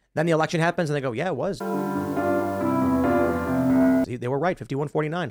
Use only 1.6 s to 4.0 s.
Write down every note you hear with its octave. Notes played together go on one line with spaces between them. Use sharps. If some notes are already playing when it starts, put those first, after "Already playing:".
Already playing: G3 F4 A4
D3
G2
G2 D4 F4
G3
C3 E4
E2
E2 D4 F4
F3
C3
C2